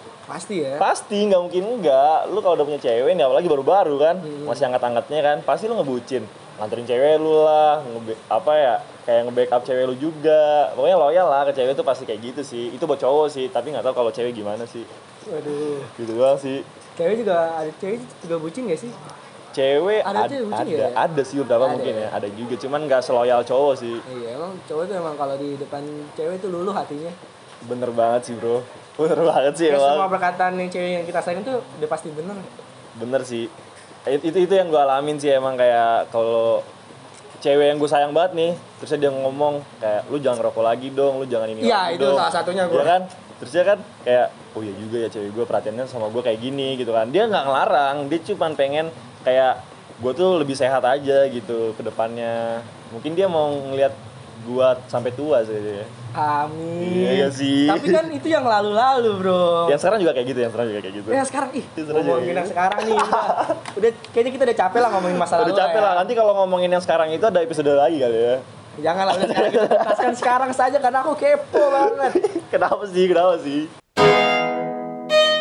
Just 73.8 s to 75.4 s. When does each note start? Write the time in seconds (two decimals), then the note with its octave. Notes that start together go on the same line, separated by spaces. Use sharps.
73.97 E3 G#3 B3 D#4 F5
75.10 D#5